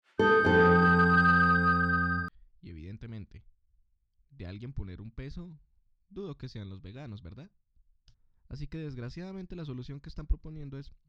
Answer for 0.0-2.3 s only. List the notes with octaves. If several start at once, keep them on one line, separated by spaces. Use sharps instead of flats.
A4 D#6 G6
F2 A4